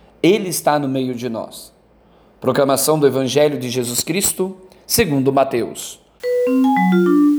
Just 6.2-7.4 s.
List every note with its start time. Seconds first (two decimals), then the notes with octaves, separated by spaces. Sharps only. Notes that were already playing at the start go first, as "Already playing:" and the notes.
6.24 B4
6.47 C4
6.64 G#5
6.77 F#3
6.92 F4
7.06 D4